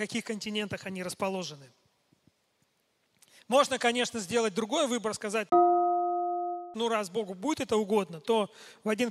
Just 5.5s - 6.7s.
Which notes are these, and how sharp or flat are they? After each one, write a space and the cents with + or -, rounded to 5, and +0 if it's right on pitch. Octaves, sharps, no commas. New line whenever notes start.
F4 +0 F5 +20 D#6 +20